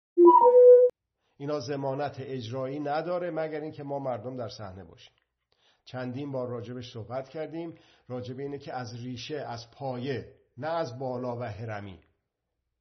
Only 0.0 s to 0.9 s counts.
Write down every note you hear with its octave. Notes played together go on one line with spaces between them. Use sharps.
F4
B5
A#5
B4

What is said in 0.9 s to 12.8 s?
اینا زمانت اجرایی نداره مگر اینکه ما مردم در صحنه باشیم. چندین بار راجبش صحبت کردیم. راجب اینه که از ریشه از پایه نه از بالا و هرمی.